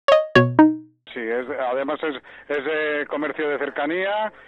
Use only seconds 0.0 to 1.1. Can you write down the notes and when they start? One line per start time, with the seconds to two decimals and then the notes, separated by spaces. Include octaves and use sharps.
0.08 C#5
0.12 D#5
0.35 B2 C#5
0.59 D#4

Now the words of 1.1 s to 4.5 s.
sí. Es, además es, es de comercio de cercanía